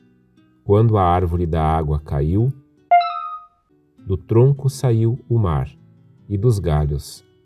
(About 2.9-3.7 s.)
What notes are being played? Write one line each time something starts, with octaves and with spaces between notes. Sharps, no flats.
F5
E6
D#6